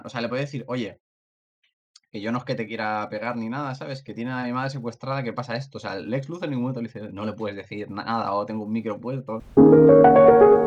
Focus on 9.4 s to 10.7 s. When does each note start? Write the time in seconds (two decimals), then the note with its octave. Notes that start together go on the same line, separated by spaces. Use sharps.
9.57 D#3 A#3 C#4 G#4
9.72 A#4
9.89 C#5
10.04 F#5
10.16 C#5
10.28 A#4
10.41 G#4